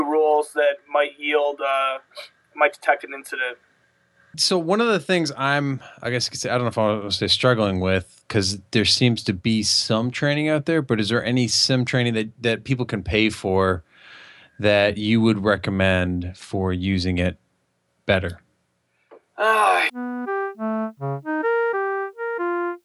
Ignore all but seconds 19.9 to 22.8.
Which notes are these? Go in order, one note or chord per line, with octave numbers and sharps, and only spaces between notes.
B3
G4
A3
C#3
D#4
A#4
G4
A#4
F4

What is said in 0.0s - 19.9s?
rules that might yield, uh, might detect an incident. So one of the things I'm, I guess, I don't know if I was say struggling with because there seems to be some training out there, but is there any sim training that that people can pay for that you would recommend for using it better? Uh,